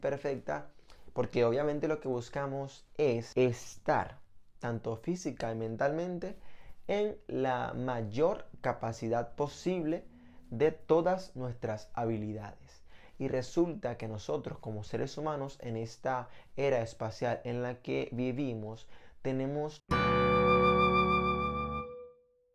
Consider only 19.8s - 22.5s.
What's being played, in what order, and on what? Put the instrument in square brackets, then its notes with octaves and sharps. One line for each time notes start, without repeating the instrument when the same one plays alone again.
[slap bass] D2 B2 [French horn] F#3 [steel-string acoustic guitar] B4 [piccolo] D6